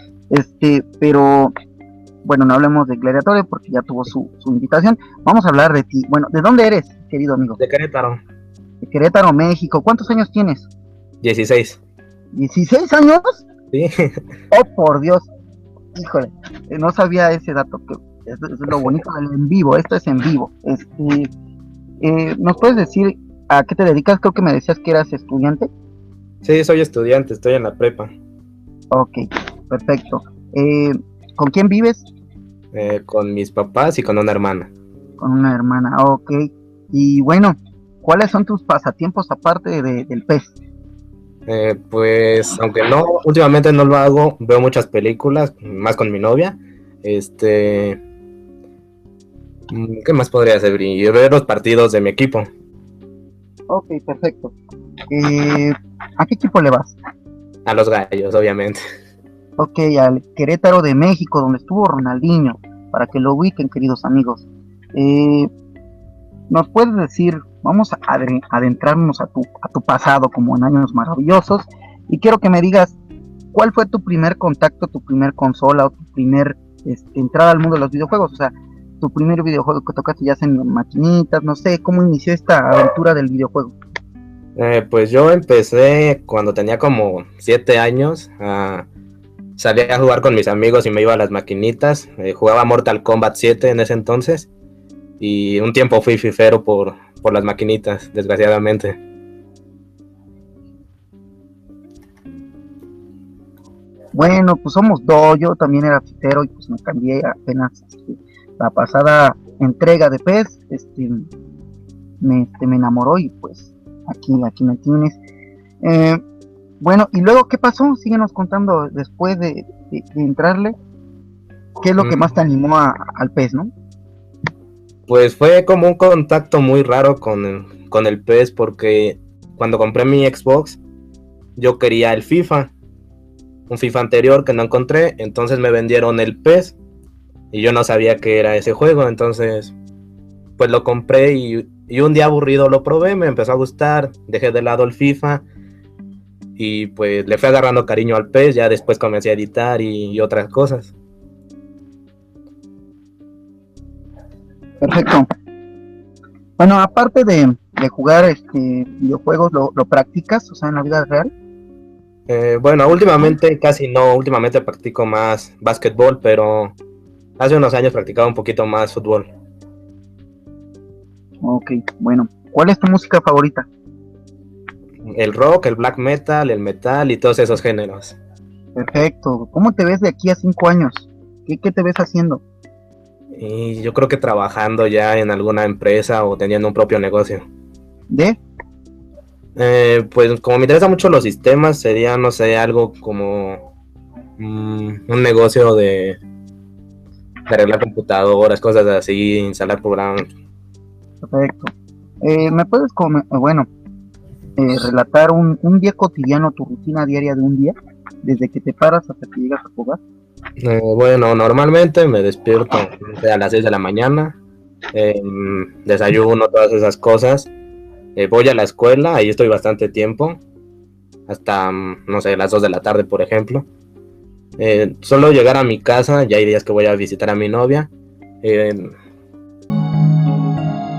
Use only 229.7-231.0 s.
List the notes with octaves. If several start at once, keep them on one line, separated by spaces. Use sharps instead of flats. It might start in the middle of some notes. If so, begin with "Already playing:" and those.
Already playing: D#3 G#3 C#4 F#5
D#3
G#3 C#4
D#3 F5